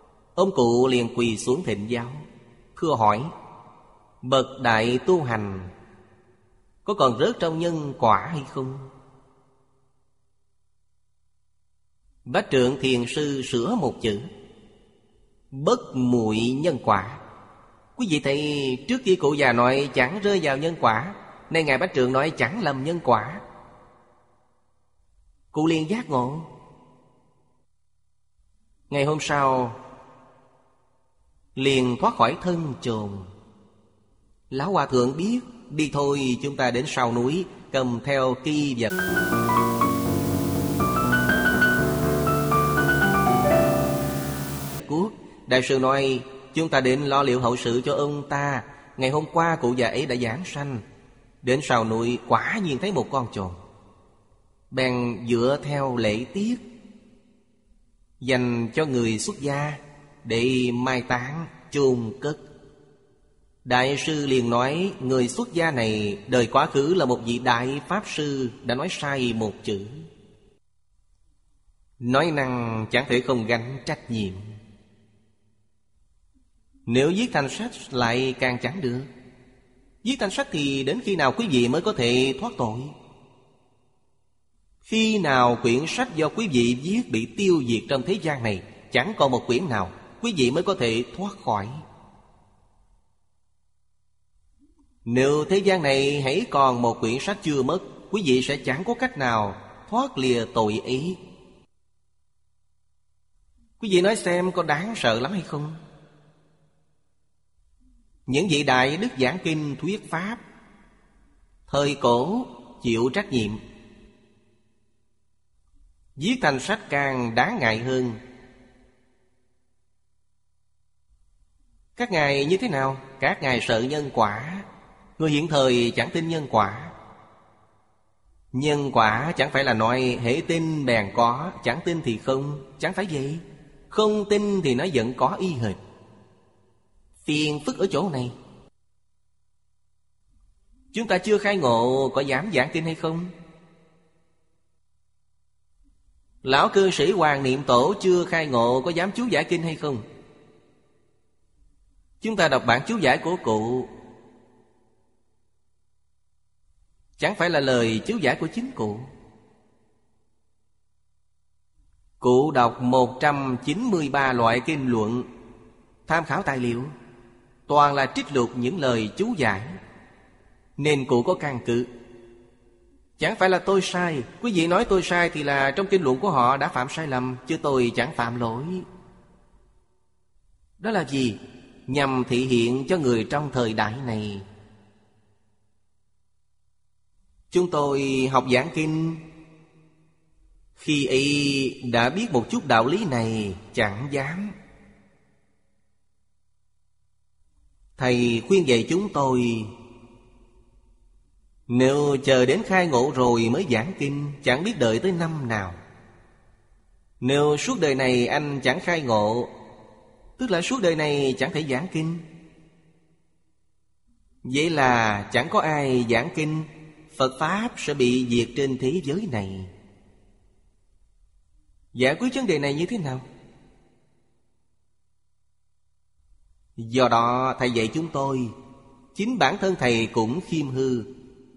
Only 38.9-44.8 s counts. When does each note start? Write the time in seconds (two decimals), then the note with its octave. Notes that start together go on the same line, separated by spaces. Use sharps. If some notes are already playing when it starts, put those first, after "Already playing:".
Already playing: F#3 F#6
38.99 G6
39.08 A#1
39.16 F#6
39.32 A#2 D6
39.49 B5
39.57 A#2 C#6
39.81 F#2 C#6
40.05 G1
40.30 F#2
40.55 G1
40.80 B1 D6
40.96 E6
41.04 B2
41.12 F#6
41.29 B1 G6
41.45 F#6
41.54 B1
41.61 F#6
41.78 D2
42.03 D2
42.27 D2 E6
42.51 D2 D6
42.77 C#2 F#6
42.88 F#6
43.01 G3 F#6
43.14 D6
43.26 B2 F#5
43.44 D5
43.50 C#2 E5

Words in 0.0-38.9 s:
Ông cụ liền quỳ xuống thịnh giáo. Thưa hỏi, Bậc đại tu hành, Có còn rớt trong nhân quả hay không? Bách trưởng thiền sư sửa một chữ, Bất muội nhân quả. Quý vị thấy trước kia cụ già nói chẳng rơi vào nhân quả, Nay Ngài Bách Trượng nói chẳng lầm nhân quả. Cụ liền giác ngộ. Ngày hôm sau, Liền thoát khỏi thân chồn. Lão Hòa Thượng biết, Đi thôi, chúng ta đến sau núi, Cầm theo ki và